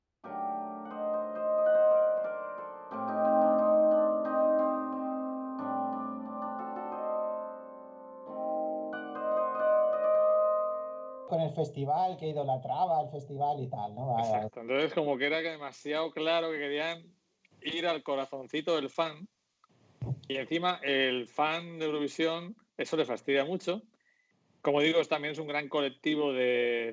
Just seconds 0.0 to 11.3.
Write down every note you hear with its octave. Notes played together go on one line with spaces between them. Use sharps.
D3 F#3 A3 G4 A#4
F#5
C5 D#5
C5 D#5
C5 D#5
D#5
F#5
C5 D#5
A#4 D5
C5
A#4 D5
A4 C5
A2 A3 C4 G4 A#4
D#4 G4
C4
D4
C4 D#4
D4
C4 D#4
C4
C4
A2 G3 C4 D4
D4
C4
D4
F#4 A4
F#4 A4
C5 D#5
D#3 A3 C4
D5 F#5
C5 D#5
F#5
C5 D#5
D5 D#5 F#5
D#5
D5
C5 D#5